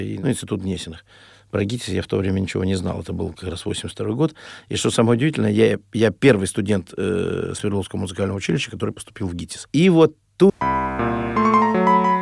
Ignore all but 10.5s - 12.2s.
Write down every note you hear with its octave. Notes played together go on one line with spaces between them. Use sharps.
C2 B5
A#2
A3 C6
C#6
C6
A#5
F#3
B5
B5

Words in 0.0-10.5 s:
и ну, институт Гнесиных. Про ГИТИС я в то время ничего не знал. Это был как раз 82 год. И что самое удивительное, я, я первый студент э, Свердловского музыкального училища, который поступил в ГИТИС. И вот